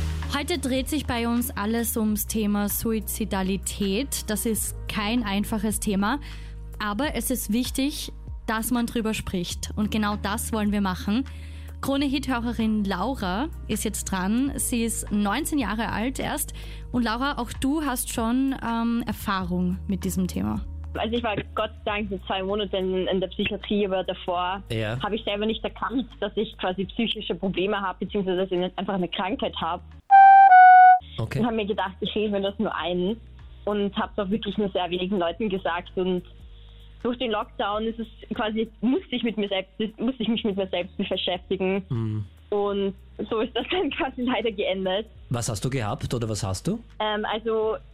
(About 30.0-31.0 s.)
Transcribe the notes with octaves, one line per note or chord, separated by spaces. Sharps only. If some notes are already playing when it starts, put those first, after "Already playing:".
G5
F#5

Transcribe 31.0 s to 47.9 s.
Okay. Und habe mir gedacht, ich rede mir das nur ein und habe es auch wirklich nur sehr wenigen Leuten gesagt und durch den Lockdown ist es quasi, musste ich mit mir selbst, musste ich mich mit mir selbst beschäftigen. Mhm. Und so ist das dann quasi leider geendet. Was hast du gehabt oder was hast du? Ähm, also